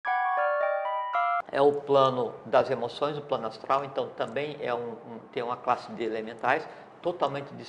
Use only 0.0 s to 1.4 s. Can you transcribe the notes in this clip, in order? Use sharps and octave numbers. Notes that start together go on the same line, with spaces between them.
F#5 G5 B5 D6 G#6
C#6
D5 F6
D#5 G5
B5
F5 D6 E6 F6